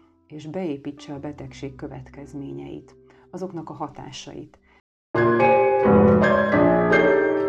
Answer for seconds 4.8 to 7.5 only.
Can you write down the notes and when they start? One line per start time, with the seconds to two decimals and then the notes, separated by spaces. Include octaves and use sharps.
5.14 A#2 C6 F#6 G#6
5.39 G4 C5 G#5 C#7 D#7
5.83 F1 G#2 F#4 B4
6.21 C#5 D5 C6 G6 G#6
6.52 A#1 D4 G#4 B6
6.90 D#4 G4 A4 C#5 G6 C7